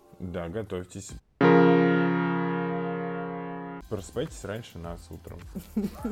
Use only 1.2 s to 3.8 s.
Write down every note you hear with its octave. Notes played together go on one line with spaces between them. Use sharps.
C#3 F3 A#4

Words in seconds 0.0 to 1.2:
Да, готовьтесь.